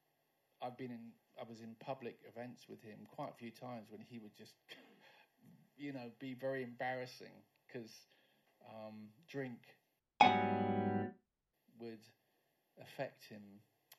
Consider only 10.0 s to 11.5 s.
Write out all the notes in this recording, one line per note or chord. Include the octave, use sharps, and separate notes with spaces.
G#2 F#3 G3 B3 F#5 G#5